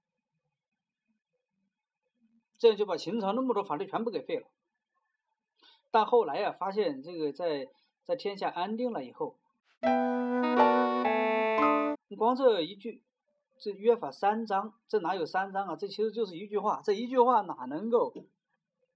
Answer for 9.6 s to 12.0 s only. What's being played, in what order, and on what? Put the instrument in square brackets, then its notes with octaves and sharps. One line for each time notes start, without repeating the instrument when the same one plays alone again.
[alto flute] B3 [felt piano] E5 G5
[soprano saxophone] D#4
[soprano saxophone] F#4 [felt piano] A#4 D5 A5
[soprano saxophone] A3 [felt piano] G#5
[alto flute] D4 [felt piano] C6 D#6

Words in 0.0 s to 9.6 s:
这样就把秦朝那么多法律全部给废了。但后来呀，发现这个在在天下安定了以后，